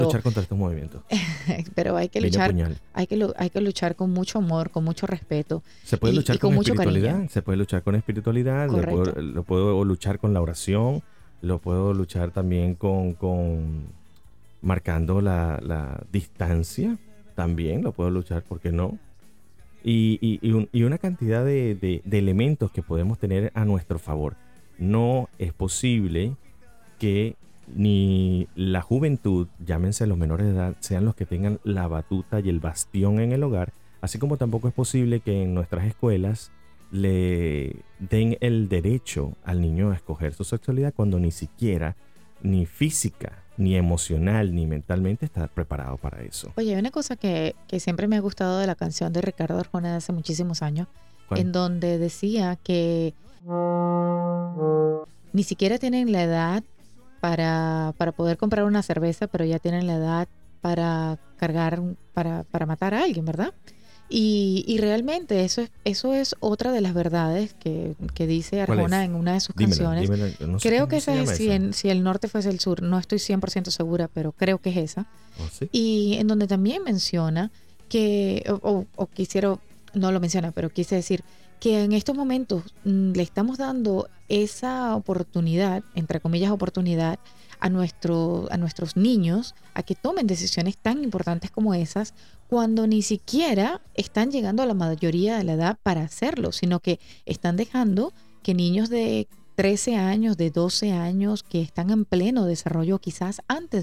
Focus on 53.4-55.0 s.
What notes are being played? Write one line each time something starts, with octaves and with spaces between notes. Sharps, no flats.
F3
D#3